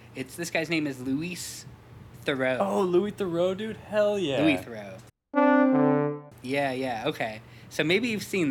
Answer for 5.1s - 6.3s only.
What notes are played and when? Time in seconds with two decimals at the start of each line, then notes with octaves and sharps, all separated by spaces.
5.35 C4 D4
5.73 D3